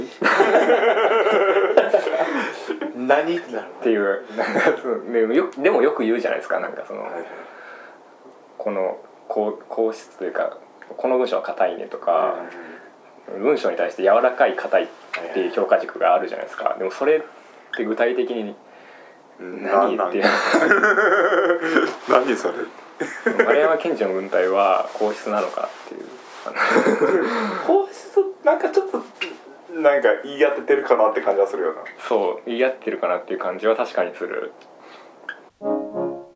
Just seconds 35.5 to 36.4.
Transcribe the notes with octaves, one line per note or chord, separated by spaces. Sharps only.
C#3 G#3 D#4
C#3 F3 G#3 C#4 F4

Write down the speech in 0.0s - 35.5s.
っ何ってなるていう。なんかそうでもよでもよく言うじゃないですかなんかその、はいはい。この硬硬質というかこの文章は硬いねとか、文章に対して柔らかい硬いっていう評価軸があるじゃないですか。でもそれって具体的にうん何なん？っていう。何それ？丸山賢治の文体は硬質なのかっていう。あの本質なんかちょっとなんか言い当ててるかなって感じはするよな。そう言い合ってるかなっていう感じは確かにする。